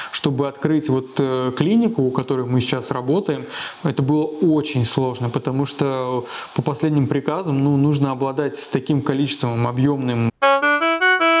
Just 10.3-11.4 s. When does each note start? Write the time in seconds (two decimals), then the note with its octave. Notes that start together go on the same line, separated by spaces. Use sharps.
10.42 C#4
10.62 D4
10.81 E4
11.01 F#4
11.20 E4